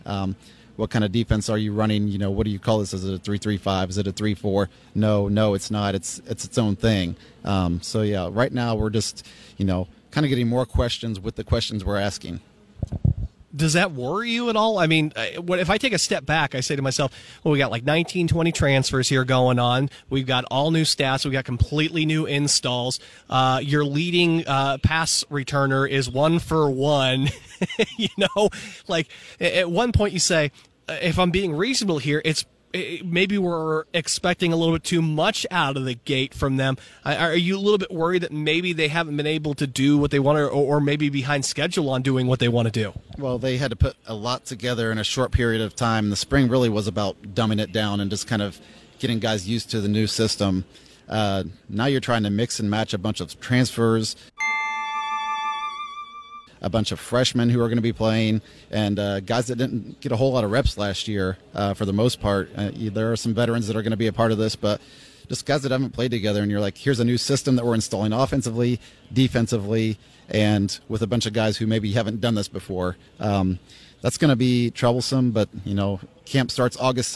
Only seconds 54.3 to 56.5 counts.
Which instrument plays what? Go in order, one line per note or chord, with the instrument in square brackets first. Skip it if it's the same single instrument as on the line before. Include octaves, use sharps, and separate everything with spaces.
[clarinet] A5 [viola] D6 [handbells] C7